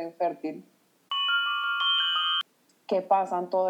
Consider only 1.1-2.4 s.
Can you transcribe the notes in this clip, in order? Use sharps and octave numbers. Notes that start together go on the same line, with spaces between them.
C#6 F#7
F6
D6
F6
C#6 G7
E6 G6 F#7
D#6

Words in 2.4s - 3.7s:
¿qué pasa en todo